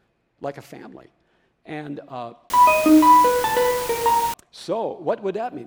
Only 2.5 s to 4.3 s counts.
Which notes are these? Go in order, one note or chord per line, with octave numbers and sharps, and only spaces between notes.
B5
D#5
D#4
B5
B4
A5
B4
A#4
A#5